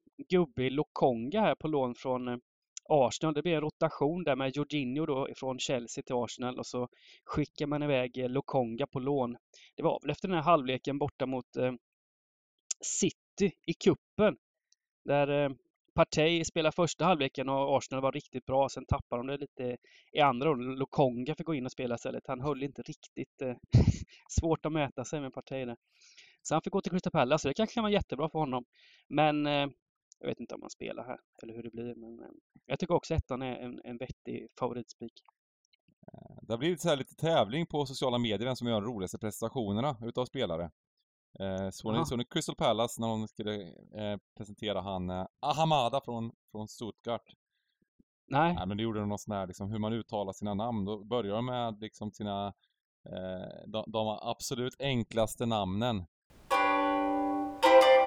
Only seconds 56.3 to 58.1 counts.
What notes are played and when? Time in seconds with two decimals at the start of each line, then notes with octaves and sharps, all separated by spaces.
56.51 D4 G4 B4 C#5
57.63 C4 E4 G4 A#4 C5
57.81 C5 D5